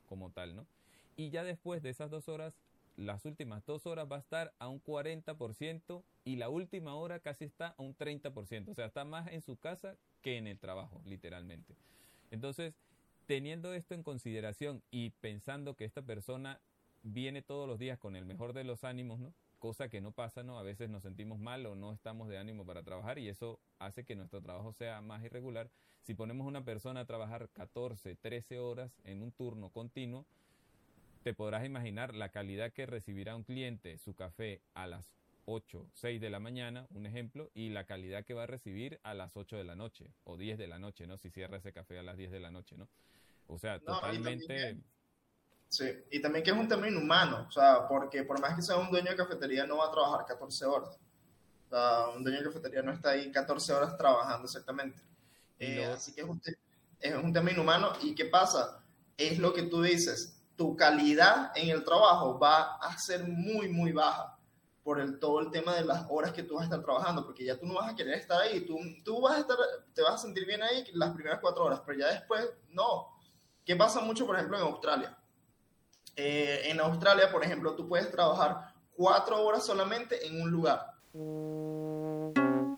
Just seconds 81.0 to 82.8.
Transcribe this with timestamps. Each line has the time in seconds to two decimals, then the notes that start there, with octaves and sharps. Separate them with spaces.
81.15 D#3
82.36 C3 C#4